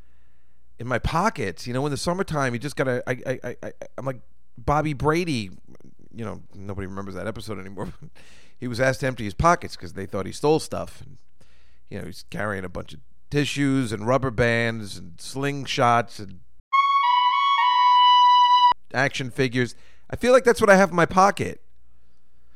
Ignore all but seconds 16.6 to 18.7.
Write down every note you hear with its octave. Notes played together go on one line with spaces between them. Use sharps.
C#6
B5
C#6
A#5
B5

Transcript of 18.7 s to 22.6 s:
action figures. I feel like that's what I have in my pocket.